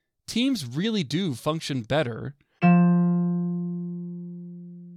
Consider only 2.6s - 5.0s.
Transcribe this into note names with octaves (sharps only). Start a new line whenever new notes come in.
F3 E7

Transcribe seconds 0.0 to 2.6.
teams really do function better